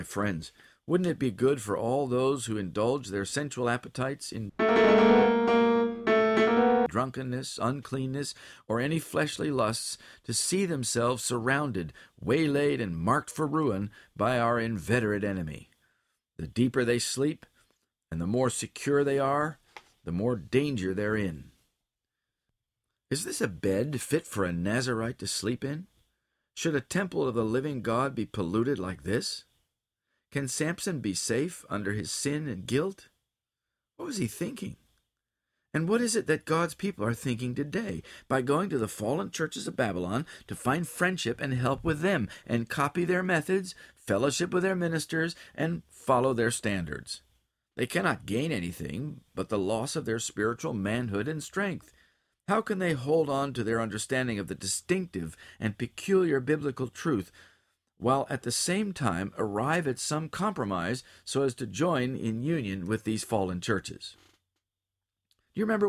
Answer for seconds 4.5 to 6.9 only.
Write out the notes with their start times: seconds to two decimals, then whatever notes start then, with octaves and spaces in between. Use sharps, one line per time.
4.59 A3
4.68 A#3
4.76 A3
4.84 G#3
4.88 A3
4.98 A#3
5.08 B3
5.19 A#3
5.47 A#3
6.07 A3
6.37 A3
6.47 A#3
6.56 B3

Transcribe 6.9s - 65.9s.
drunkenness, uncleanness, or any fleshly lusts to see themselves surrounded, waylaid, and marked for ruin by our inveterate enemy? The deeper they sleep, and the more secure they are, the more danger they're in. Is this a bed fit for a Nazarite to sleep in? Should a temple of the living God be polluted like this? Can Samson be safe under his sin and guilt? What was he thinking? And what is it that God's people are thinking today by going to the fallen churches of Babylon to find friendship and help with them and copy their methods, fellowship with their ministers, and follow their standards? They cannot gain anything but the loss of their spiritual manhood and strength. How can they hold on to their understanding of the distinctive and peculiar biblical truth while at the same time arrive at some compromise so as to join in union with these fallen churches? Do you remember